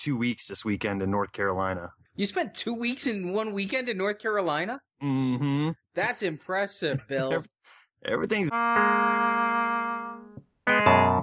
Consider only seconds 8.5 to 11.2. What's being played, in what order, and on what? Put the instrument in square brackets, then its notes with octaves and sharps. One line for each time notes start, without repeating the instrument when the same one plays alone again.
[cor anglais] A#3
[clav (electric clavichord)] G#3
[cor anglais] G#3 [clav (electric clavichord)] B3 G5
[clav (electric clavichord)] F#2 B2 A5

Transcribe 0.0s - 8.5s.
two weeks this weekend in North Carolina. You spent two weeks in one weekend in North Carolina? Mm-hmm. That's impressive, Bill. Everything's